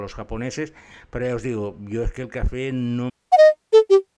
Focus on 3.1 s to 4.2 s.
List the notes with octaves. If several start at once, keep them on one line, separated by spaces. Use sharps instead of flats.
F#5
D#5
A4
G4